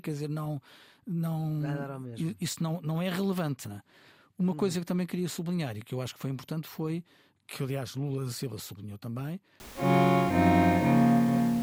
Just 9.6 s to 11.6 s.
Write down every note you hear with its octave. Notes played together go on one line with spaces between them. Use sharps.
C#3 F#3 C#4 F4
F#2 F3 C4 D#4
C#3 F3 A#3